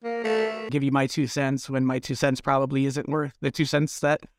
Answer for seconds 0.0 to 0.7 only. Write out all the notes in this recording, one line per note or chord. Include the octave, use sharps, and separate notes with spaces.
A#3
A3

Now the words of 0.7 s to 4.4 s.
give you my two cents when my two cents probably isn't worth the two cents that